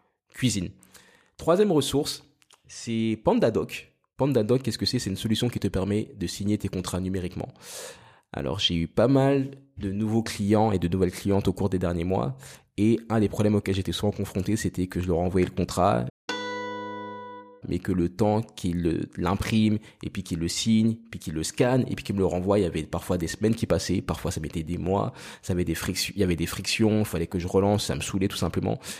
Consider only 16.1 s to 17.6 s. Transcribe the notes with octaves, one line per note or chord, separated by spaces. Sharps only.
G#2 B4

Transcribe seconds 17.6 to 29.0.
mais que le temps qu'ils l'impriment, et puis qu'ils le signent, puis qu'ils le scannent, et puis qu'ils me le renvoient, il y avait parfois des semaines qui passaient, parfois ça mettait des mois, ça avait des frictions, il y avait des frictions, fallait que je relance, ça me saoulait tout simplement.